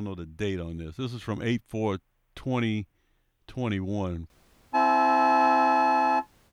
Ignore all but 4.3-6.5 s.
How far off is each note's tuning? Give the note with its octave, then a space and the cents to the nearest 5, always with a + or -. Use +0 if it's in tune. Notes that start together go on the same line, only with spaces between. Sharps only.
C4 +0 E4 +0 A5 -45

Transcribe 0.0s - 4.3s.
know the date on this. This is from 8 4 2021,